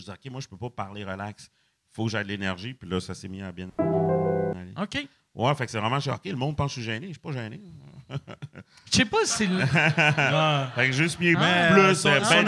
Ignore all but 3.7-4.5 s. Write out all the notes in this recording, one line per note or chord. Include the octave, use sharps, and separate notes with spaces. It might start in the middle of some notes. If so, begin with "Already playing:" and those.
G2 E3 G3 E4
F#4
C5
B4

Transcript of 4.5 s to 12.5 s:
aller. OK. Ouais, fait que c'est vraiment choqué. Le monde pense que je suis gêné. Je suis pas gêné. Je sais pas si. le- Ouais. Fait que juste mis Mais, plus, euh, euh, son, ben son